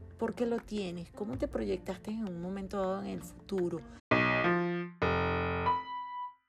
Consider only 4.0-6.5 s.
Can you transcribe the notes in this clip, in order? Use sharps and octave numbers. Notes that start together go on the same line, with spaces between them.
B1
F3
F1
B5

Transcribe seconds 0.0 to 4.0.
¿Por qué lo tienes? ¿Cómo te proyectaste en un momento dado en el futuro?